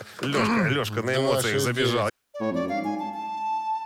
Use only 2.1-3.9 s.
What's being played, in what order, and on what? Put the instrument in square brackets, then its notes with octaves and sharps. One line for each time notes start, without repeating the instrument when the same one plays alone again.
[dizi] D5
[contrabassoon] A2 [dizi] C#5
[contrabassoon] F2 [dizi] D5
[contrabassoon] F#2
[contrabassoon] G#2 [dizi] F5
[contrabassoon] G#2 [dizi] G#5
[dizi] A5
A5